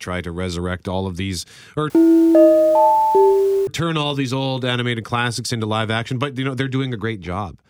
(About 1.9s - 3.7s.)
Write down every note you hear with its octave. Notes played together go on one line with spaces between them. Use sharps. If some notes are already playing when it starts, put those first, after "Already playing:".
E4
D#5
A5
G4